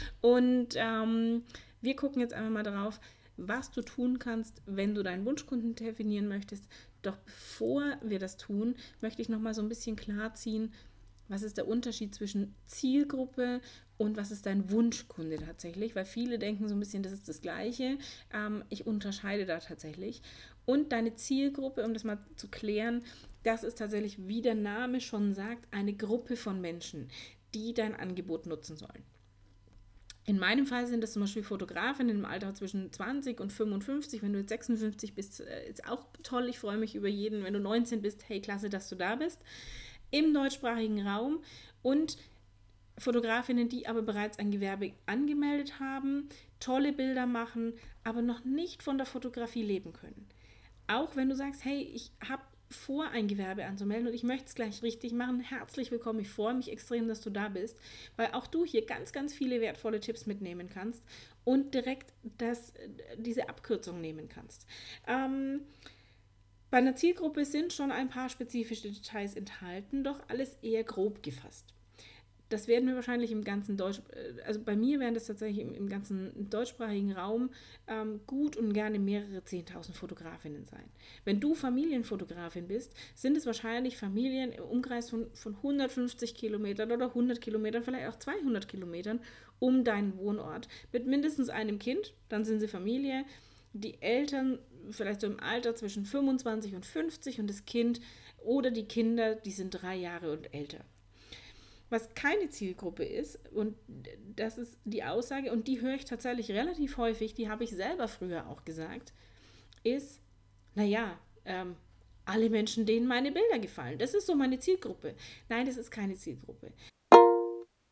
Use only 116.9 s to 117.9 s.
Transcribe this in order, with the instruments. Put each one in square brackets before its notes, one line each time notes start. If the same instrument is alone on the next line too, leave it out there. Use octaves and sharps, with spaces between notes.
[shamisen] F4 A#4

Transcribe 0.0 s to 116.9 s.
und ähm, wir gucken jetzt einmal mal darauf, was du tun kannst, wenn du deinen Wunschkunden definieren möchtest. Doch bevor wir das tun, möchte ich noch mal so ein bisschen klarziehen, was ist der Unterschied zwischen Zielgruppe und was ist dein Wunschkunde tatsächlich? Weil viele denken so ein bisschen, das ist das Gleiche. Ähm, ich unterscheide da tatsächlich. Und deine Zielgruppe, um das mal zu klären, das ist tatsächlich, wie der Name schon sagt, eine Gruppe von Menschen, die dein Angebot nutzen sollen. In meinem Fall sind das zum Beispiel Fotografinnen im Alter zwischen 20 und 55. Wenn du jetzt 56 bist, äh, ist auch toll. Ich freue mich über jeden. Wenn du 19 bist, hey, klasse, dass du da bist. Im deutschsprachigen Raum und Fotografinnen, die aber bereits ein Gewerbe angemeldet haben, tolle Bilder machen, aber noch nicht von der Fotografie leben können. Auch wenn du sagst, hey, ich habe vor, ein Gewerbe anzumelden und ich möchte es gleich richtig machen. Herzlich willkommen. Ich freue mich extrem, dass du da bist, weil auch du hier ganz, ganz viele wertvolle Tipps mitnehmen kannst und direkt das, diese Abkürzung nehmen kannst. Ähm, bei einer Zielgruppe sind schon ein paar spezifische Details enthalten, doch alles eher grob gefasst. Das werden wir wahrscheinlich im ganzen Deutsch, äh, also bei mir werden das tatsächlich im, im ganzen deutschsprachigen Raum ähm, gut und gerne mehrere 10.000 Fotografinnen sein. Wenn du Familienfotografin bist, sind es wahrscheinlich Familien im Umkreis von, von 150 Kilometern oder 100 Kilometern, vielleicht auch 200 Kilometern um deinen Wohnort mit mindestens einem Kind, dann sind sie Familie. Die Eltern vielleicht so im Alter zwischen 25 und 50 und das Kind oder die Kinder, die sind drei Jahre und älter. Was keine Zielgruppe ist, und das ist die Aussage, und die höre ich tatsächlich relativ häufig, die habe ich selber früher auch gesagt, ist, naja, ähm, alle Menschen, denen meine Bilder gefallen. Das ist so meine Zielgruppe. Nein, das ist keine Zielgruppe.